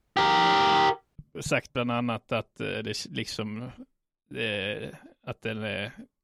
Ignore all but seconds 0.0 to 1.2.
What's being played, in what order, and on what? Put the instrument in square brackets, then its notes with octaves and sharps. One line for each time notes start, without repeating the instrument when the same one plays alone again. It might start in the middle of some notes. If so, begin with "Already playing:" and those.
[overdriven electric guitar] G4 A#4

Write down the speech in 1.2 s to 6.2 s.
sagt bland annat att eh, det liksom eh, att den är,